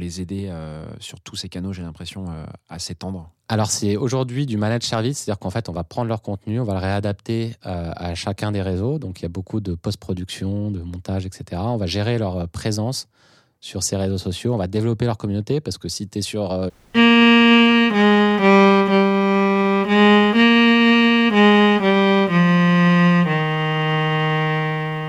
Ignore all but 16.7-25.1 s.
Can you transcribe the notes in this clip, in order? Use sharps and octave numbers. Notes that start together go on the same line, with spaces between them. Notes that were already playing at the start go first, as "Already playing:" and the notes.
A#3
G#3
G3
G3
G#3
A#3
G#3
G3
F3
D#3